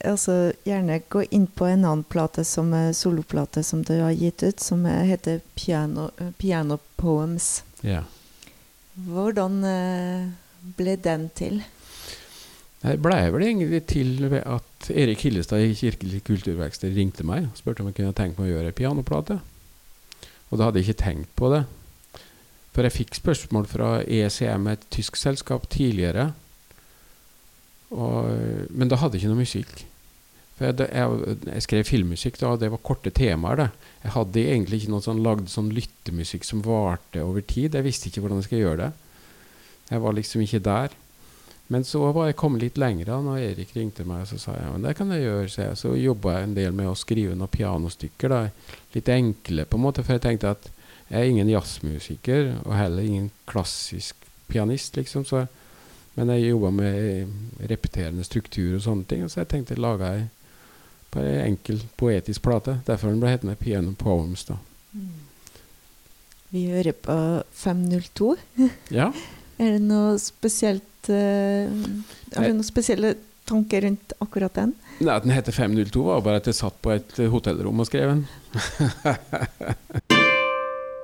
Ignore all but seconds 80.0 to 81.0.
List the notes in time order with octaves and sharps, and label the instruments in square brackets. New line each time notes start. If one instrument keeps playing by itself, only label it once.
[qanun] C5 D5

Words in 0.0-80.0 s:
altså, gjerne gå inn på en annen plate som er soloplate som du har gitt ut, som er, heter Piano, eh, Piano Poems. Ja. Hvordan eh, ble den til? Det blei vel egentlig til ved at Erik Hillestad i Kirkelig kulturverksted ringte meg og spurte om jeg kunne tenke meg å gjøre pianoplate. Og da hadde jeg ikke tenkt på det. For jeg fikk spørsmål fra ECM, et tysk selskap, tidligere. Og, men da hadde jeg ikke noe musikk. For jeg, jeg, jeg skrev filmmusikk, da, og det var korte temaer. det. Jeg hadde egentlig ikke noe sånn, lagd sånn lyttemusikk som varte over tid. Jeg visste ikke hvordan jeg skulle gjøre det. Jeg var liksom ikke der. Men så var jeg kommet litt lenger da når Erik ringte meg, og så sa jeg men det kan jeg gjøre. Så, jeg, så jobba jeg en del med å skrive noen pianostykker. da, Litt enkle, på en måte, for jeg tenkte at jeg er ingen jazzmusiker, og heller ingen klassisk pianist, liksom. Så, men jeg jobba med repeterende struktur og sånne ting, så jeg tenkte å lage ei bare ei enkel poetisk plate. Derfor den ble hetende Piano Poems. da. Vi hører på 502. Ja. Er det noe spesielt eh, Har du noen spesielle tanker rundt akkurat den? Nei, At den heter 502, var bare at jeg satt på et eh, hotellrom og skrev den.